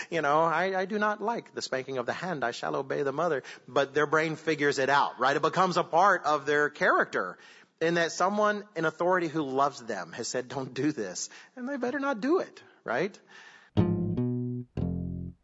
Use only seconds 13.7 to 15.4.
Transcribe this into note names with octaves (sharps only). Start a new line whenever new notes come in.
A1 G#2 D#3 F3
B2
F1 F2